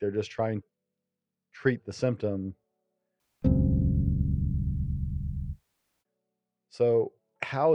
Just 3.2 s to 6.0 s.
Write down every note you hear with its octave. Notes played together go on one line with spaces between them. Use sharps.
D#1 C#2 F#2 C4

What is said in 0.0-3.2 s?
they're just trying to treat the symptom.